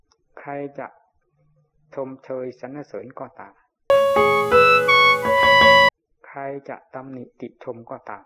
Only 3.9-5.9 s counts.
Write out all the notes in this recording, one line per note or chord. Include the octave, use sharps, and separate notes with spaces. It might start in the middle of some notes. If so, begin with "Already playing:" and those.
Already playing: C#5
G#4 C#6
B4 E6
C#6
C#5 B5
C#5
C#5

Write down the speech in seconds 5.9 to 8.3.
ใครจะตำหนิติชมก็ตาม